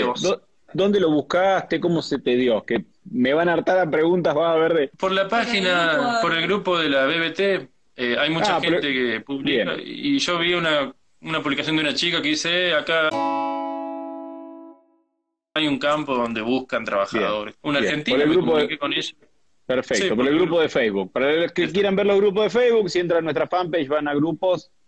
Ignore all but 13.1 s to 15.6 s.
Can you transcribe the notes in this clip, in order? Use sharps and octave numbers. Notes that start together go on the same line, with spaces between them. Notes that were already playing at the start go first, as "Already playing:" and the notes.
C#4 E4